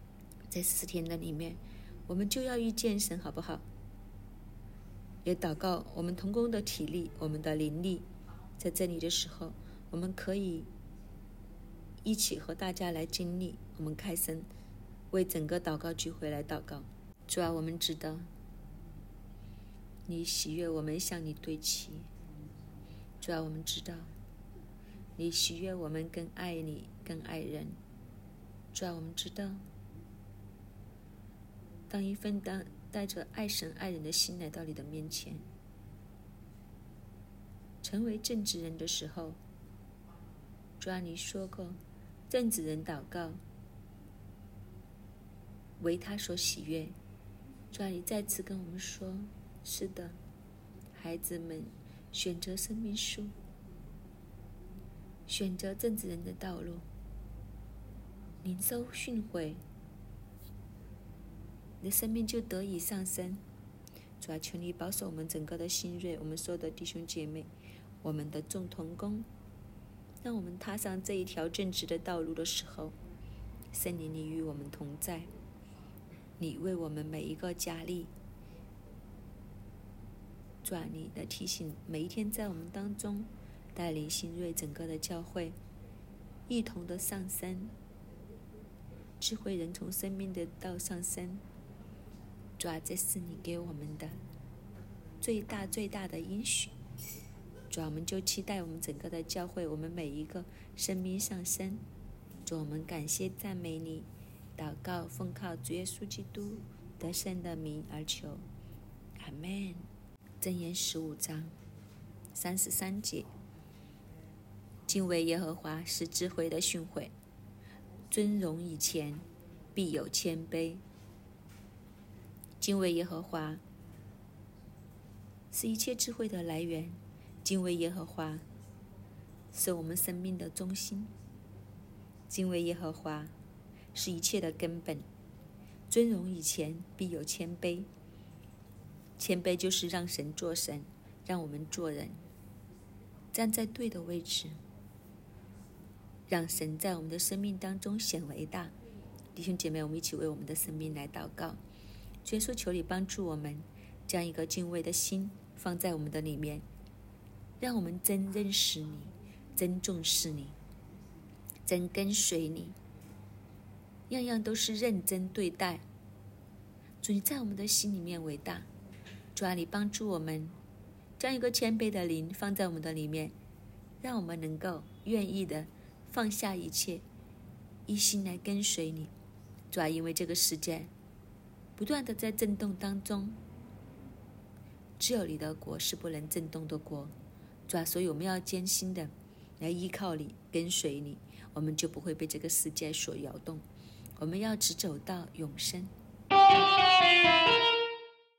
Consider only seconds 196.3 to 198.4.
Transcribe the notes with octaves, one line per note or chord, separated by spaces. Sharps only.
G4
F#4
G4
F#4
F4
E4
A#4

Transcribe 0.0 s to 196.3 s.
在十四天的里面，我们就要遇见神，好不好？也祷告我们同工的体力，我们的灵力，在这里的时候，我们可以一起和大家来经历。我们开声为整个祷告聚会来祷告。主啊，我们知道你喜悦我们向你对齐。主啊，我们知道。你喜悦我们更爱你，更爱人。主要我们知道，当一份当带着爱神爱人的心来到你的面前，成为正直人的时候，主要你说过，正直人祷告为他所喜悦。主要你再次跟我们说，是的，孩子们选择生命树。选择正直人的道路，灵收训诲，你的生命就得以上升。主要求你保守我们整个的新锐，我们所有的弟兄姐妹，我们的众同工，让我们踏上这一条正直的道路的时候，圣灵你与我们同在，你为我们每一个加力。主啊，你的提醒每一天在我们当中。带领新锐整个的教会一同的上升，智慧人从生命的道上升。主啊，这是你给我们的最大最大的应许。主啊，我们就期待我们整个的教会，我们每一个生命上升。主，我们感谢赞美你，祷告奉靠主耶稣基督得胜的名而求，阿门。箴言十五章三十三节。敬畏耶和华是智慧的训诲，尊荣以前必有谦卑。敬畏耶和华是一切智慧的来源，敬畏耶和华是我们生命的中心，敬畏耶和华是一切的根本。尊荣以前必有谦卑，谦卑就是让神做神，让我们做人，站在对的位置。让神在我们的生命当中显为大，弟兄姐妹，我们一起为我们的生命来祷告。耶稣，求你帮助我们，将一个敬畏的心放在我们的里面，让我们真认识你，真重视你，真跟随你，样样都是认真对待。主，你在我们的心里面伟大。主啊，你帮助我们，将一个谦卑的灵放在我们的里面，让我们能够愿意的。放下一切，一心来跟随你，主要因为这个世界不断的在震动当中，只有你的国是不能震动的国，主要所以我们要艰辛的来依靠你，跟随你，我们就不会被这个世界所摇动。我们要只走到永生，